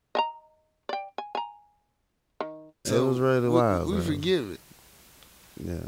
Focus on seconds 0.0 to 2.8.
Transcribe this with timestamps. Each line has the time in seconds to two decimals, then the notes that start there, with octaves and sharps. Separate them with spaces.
0.15 D#5 G#5 A#5
0.89 D5 G5
1.18 G#5
1.35 G#5 A#5
2.40 D#3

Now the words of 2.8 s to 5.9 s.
So It was really we- wild, We, man. forgive it. Yeah.